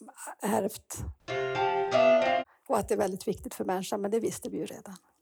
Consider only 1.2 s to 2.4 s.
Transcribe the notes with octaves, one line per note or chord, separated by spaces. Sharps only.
C3 F4
F3 G4 A5
B3 D4 F4 E5
C4 F4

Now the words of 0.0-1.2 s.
ärvt.